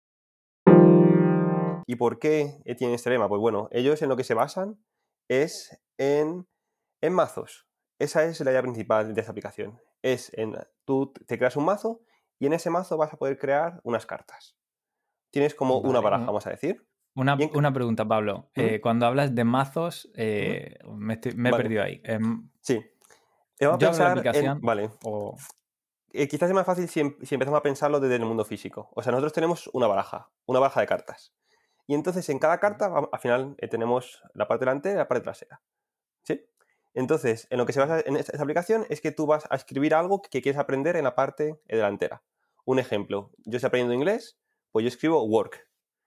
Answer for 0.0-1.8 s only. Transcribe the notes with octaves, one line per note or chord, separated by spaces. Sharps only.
D#3 F3 G3